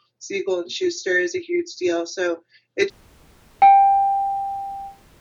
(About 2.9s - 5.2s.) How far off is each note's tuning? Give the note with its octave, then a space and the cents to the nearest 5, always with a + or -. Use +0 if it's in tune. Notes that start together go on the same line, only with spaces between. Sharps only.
G5 +15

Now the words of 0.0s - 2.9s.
Siegel and Shuster is a huge deal. So it